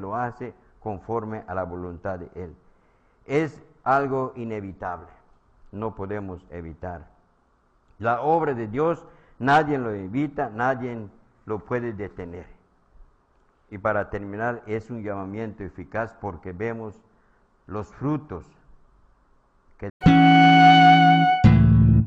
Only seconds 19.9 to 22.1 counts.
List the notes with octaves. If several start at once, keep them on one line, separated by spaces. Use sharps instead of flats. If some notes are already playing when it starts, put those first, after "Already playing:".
E3 C#4 F#5
C#2 A2 E3